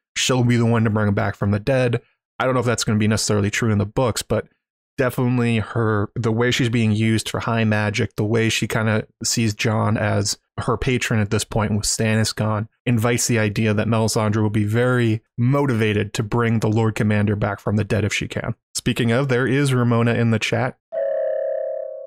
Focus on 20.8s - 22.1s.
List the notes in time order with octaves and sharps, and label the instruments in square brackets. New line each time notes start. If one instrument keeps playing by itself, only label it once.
[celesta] C5 C#5 D#5 E5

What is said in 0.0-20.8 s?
she'll be the one to bring him back from the dead. I don't know if that's going to be necessarily true in the books, but definitely her the way she's being used for high magic, the way she kind of sees Jon as her patron at this point with Stannis gone, invites the idea that Melisandre will be very motivated to bring the Lord Commander back from the dead if she can. Speaking of, there is Ramona in the chat.